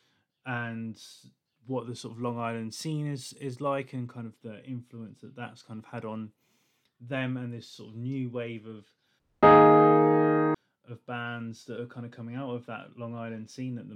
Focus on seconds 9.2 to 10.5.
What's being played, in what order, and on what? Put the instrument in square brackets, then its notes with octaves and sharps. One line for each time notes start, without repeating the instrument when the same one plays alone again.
[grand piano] D#3 A#3 D#4 G#4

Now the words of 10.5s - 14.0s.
of bands that are kind of coming out of that Long Island scene at the